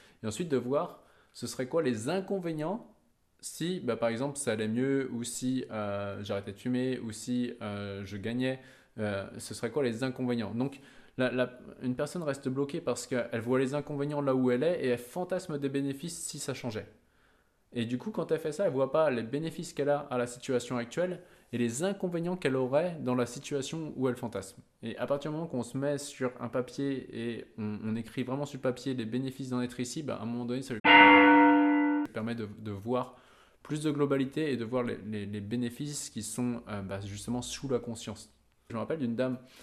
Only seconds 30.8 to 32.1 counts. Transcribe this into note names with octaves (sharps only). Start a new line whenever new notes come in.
D4 B4 F5 A#5